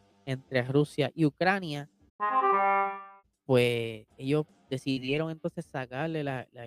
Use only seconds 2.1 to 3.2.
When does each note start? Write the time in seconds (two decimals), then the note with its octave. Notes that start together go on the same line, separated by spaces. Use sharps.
2.21 G#3
2.31 C4
2.42 G4
2.53 G3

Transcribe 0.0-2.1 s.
entre Rusia y Ucrania,